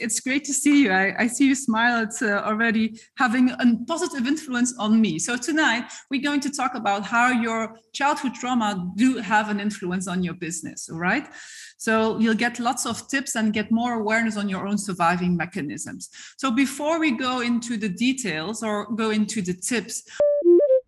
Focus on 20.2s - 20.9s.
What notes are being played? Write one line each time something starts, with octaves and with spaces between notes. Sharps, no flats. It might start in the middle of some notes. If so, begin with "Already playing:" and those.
Already playing: D5
F4
D5
C5